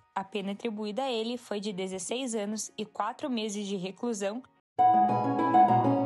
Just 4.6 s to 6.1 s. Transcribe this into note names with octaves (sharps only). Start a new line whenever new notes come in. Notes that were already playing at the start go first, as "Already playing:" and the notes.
E4 F#5
G#3
B2 G#5
C#4
E4 G#5
G#3 F#5
B2 A#5
C#4 G#5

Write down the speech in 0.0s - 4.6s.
A pena atribuída a ele foi de 16 anos e 4 meses de reclusão